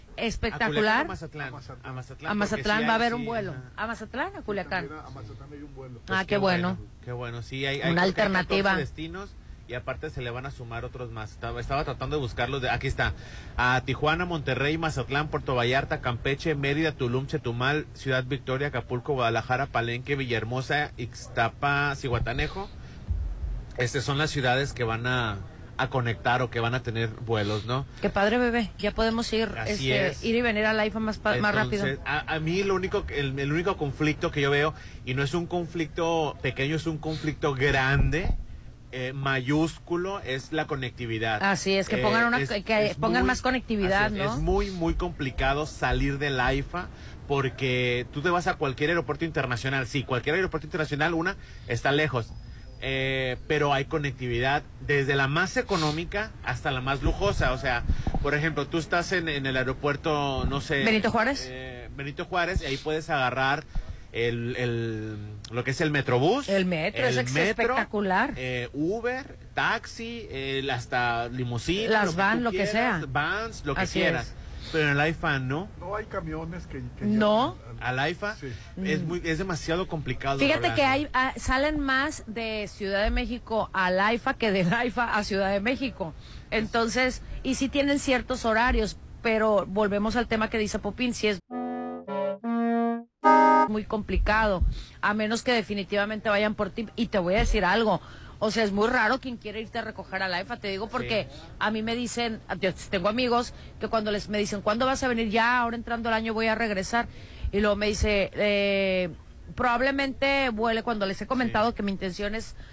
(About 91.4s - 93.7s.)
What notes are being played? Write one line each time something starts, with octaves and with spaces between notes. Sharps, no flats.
F2 B3
C#3 G3
A#3
G3 C4 D#4 G#4